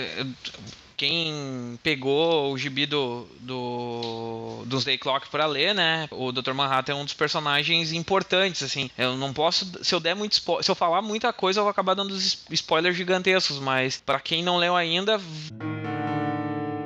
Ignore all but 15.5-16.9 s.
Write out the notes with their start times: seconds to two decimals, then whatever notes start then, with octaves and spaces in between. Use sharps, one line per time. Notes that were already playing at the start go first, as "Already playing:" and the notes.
Already playing: A2
15.60 D#3
15.84 D3
16.07 D3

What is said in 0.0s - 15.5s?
É, quem pegou o gibi do, do Doomsday Clock para ler, né? O Dr. Manhattan é um dos personagens importantes, assim. Eu não posso, se eu der muito se eu falar muita coisa, eu vou acabar dando spoilers gigantescos, mas para quem não leu ainda,